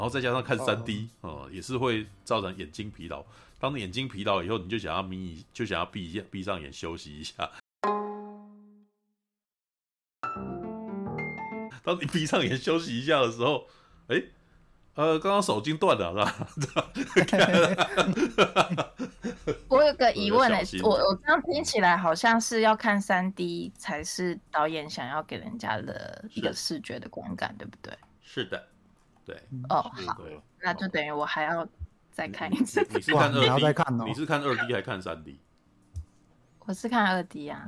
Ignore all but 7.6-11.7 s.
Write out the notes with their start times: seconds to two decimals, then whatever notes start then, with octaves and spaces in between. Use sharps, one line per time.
7.84 G#3 G#4
10.23 E6
10.36 C2
10.48 F3
10.63 A3
10.88 G3
11.06 D#1
11.18 C7
11.38 A5
11.51 A3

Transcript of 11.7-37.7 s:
当你闭上眼休息一下的时候，哎。呃，刚刚手筋断了，是吧？我有个疑问呢、欸，我我这样听起来好像是要看三 D 才是导演想要给人家的一个视觉的观感，对不对？是的，对。哦，好，那就等于我还要再看一次。你是看二 D？你是看二 D 还看三 D？我是看二 D 啊。